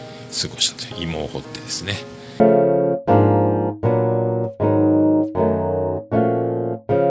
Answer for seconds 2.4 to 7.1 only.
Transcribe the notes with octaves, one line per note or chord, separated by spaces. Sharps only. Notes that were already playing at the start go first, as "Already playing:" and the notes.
Already playing: C#3 F3 A3
G#2 F3 A#3 D4
A#2 F#3 B3 D4
G#2 D#3 F#3 B3 D#4
F#2 D#3 F#3 A3
A#2 F3 A3 C#4 F#4
C#3 F3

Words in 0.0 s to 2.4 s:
過ごしたという芋を掘ってですね。